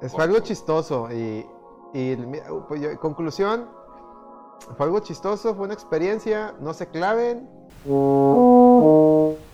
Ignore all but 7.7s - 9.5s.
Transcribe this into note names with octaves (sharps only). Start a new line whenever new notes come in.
C#3
B3
D#3